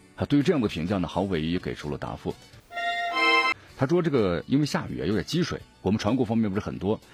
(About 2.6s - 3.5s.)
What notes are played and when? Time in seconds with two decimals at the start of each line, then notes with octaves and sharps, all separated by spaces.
2.74 F5 A#6
3.14 E4 A#4 G5 C6 E6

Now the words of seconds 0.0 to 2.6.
啊。对于这样的评价呢，郝伟也给出了答复。